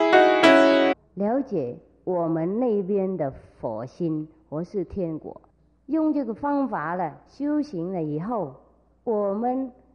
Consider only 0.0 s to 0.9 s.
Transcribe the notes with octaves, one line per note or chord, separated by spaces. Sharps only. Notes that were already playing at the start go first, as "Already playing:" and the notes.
Already playing: E4 G#4
D#4 F#4
C#4 E4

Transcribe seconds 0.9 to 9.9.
了解我们那边的佛心或是天国，用这个方法了修行了以后，我们